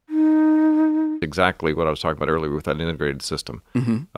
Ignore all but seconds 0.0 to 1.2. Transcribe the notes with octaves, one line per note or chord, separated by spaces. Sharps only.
D#4